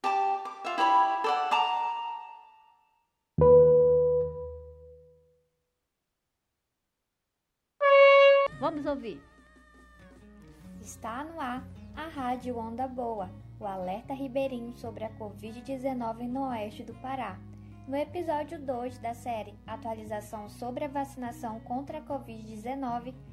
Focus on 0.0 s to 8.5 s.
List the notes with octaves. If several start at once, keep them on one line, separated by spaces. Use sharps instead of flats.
G4 A5 D6
D6
F4 E5
E4 G4 C#5 B5
A4 D5 F#5
A5 A#5 D6
D#2 B4
C#5